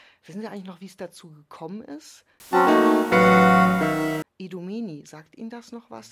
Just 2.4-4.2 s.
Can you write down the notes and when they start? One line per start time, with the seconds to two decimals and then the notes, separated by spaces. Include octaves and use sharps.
2.53 F#3 C4 C#4 F#4 A5
2.67 A3 A#3 D#4
3.12 A1 F#3 F#4 B4 F5 F#5 C#7
3.81 D#3 E5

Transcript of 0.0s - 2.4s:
wissen Sie eigentlich noch, wie es dazu gekommen ist?